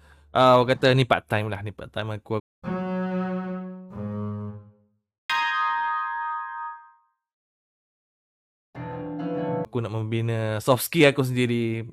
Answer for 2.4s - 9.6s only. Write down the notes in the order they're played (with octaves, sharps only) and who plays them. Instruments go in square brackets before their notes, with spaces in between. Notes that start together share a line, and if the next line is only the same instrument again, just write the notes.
[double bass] F#3
G#2
[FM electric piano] A#5 C6 D#6 G6 G#6
[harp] E1 B1 D4 C7
C4 F4
F3 B3 C#4 E4 B4 F5
D3 G3 A3 B4 C#5
B2